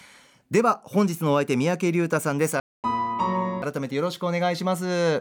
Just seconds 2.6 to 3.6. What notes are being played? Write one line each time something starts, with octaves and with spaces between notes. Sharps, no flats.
A#2 B5 D#6
F#3 A#5 C#6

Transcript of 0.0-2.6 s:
では本日のお相手三宅龍太さんです。